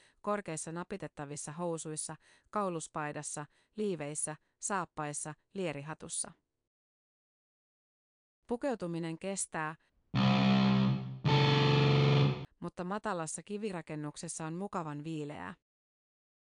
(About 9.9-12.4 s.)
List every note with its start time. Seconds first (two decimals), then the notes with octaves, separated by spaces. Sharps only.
10.15 C2
11.25 C#2 A4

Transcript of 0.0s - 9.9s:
korkeissa napitettavissa housuissa, kauluspaidassa, liiveissä, saappaissa, lierihatussa. Pukeutuminen kestää,